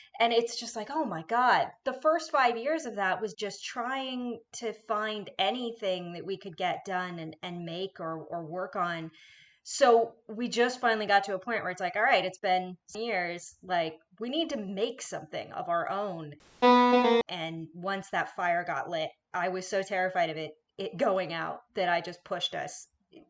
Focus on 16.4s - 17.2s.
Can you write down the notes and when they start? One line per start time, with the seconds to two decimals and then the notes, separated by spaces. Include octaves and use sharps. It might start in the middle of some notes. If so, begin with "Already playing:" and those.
16.63 B3
16.93 B3
17.04 A#3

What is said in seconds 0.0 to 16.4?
and it's just like oh my god. The first five years of that was just trying to find anything that we could get done and, and make or, or work on. So we just finally got to a point where it's like all right it's been years like we need to make something of our own.